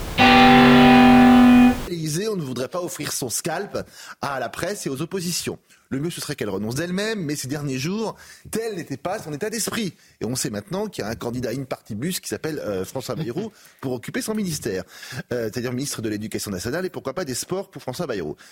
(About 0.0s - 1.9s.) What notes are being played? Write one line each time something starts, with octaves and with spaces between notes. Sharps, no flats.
B3 G4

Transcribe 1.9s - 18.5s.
l'Élysée, on ne voudrait pas offrir son scalp à la presse et aux oppositions. Le mieux, ce serait qu'elle renonce d'elle-même, mais ces derniers jours, tel n'était pas son état d'esprit. Et on sait maintenant qu'il y a un candidat in partibus qui s'appelle euh, François Bayrou pour occuper son ministère, euh, c'est-à-dire ministre de l'Éducation nationale et pourquoi pas des sports pour François Bayrou.